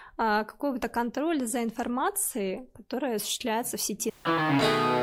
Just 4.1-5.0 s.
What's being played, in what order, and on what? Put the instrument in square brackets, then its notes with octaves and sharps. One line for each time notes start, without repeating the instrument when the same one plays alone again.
[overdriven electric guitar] E3
D#3
C#3
[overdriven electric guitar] B2 [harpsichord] D#3 A3 D#4 G#4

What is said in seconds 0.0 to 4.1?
а, какого-то контроля за информацией, которая осуществляется в сети